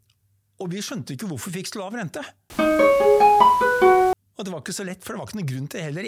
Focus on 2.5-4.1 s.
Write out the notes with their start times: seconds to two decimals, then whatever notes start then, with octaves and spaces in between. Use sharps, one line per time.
2.59 D#4
2.79 C#5
3.00 G#4
3.20 G#5
3.40 B5
3.61 B4
3.81 F#4